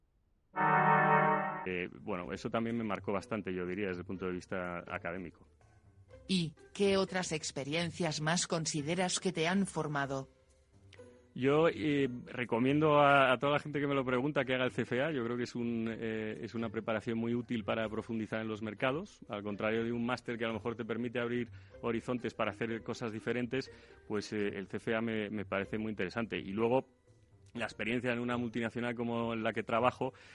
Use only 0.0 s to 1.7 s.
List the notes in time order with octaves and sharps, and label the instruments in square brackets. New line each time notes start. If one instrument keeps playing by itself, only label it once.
[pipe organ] D#3 F#3 G3 D#4 F#4 A4